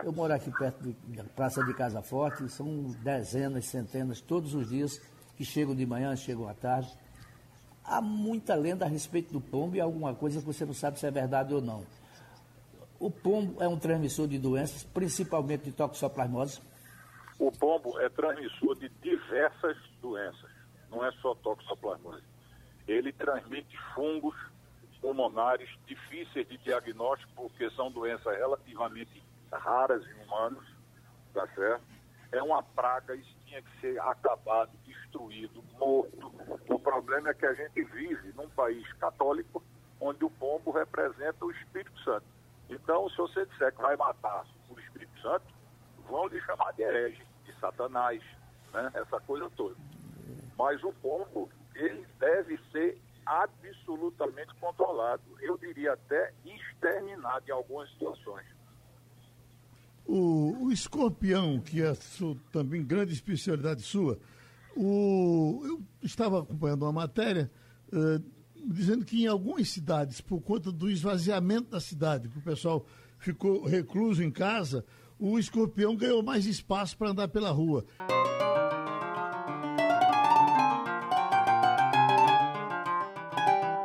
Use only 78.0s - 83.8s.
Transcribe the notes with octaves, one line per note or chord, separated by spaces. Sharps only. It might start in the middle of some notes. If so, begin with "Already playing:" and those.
Already playing: F#3
B2 C5
B2 C#5
G#3 D5
D#3
D#3
G#3
F3
F3
F#3
D3
D4
F#3 E5
A#2 F5
F#5
D4 G#5
F#3 A5
A#5
A5
D3
A5
C4 G#5
A#3
F3
F3
F#5
F#3 G5
A#2 G5
A#2 G5
F3 F#5
C3 G5
C3 G#5
G3 G#5
A5
D3 G#5
D3
G#3
F3
F3
G3
E3
E3
G#5
G3 G5
E3